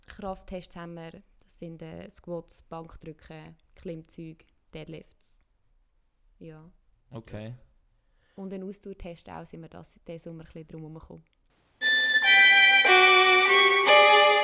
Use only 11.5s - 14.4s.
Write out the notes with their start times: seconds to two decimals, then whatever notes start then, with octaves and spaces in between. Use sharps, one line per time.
11.82 A6
12.24 G5 B6
12.87 F#4 D6
13.47 G4 C#6
13.85 G#4 D5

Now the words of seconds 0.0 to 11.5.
Krafttests haben wir, das sind äh, Squats, Bankdrücken, Klimmzüge, Deadlifts. Ja. Okay, Und ein Ausdauertest auch, sind wir das, diesen Sommer ein bisschen drum herumgekommen.